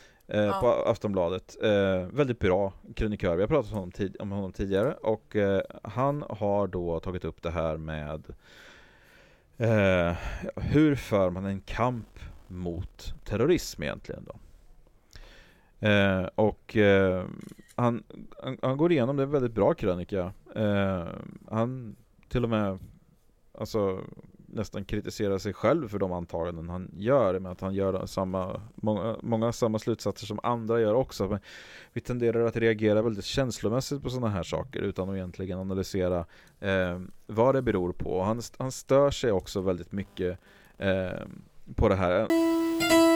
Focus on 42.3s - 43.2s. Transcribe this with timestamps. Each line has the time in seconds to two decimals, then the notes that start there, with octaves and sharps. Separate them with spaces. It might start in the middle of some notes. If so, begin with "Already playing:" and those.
Already playing: E4 E5
42.80 F5
42.90 E4 E5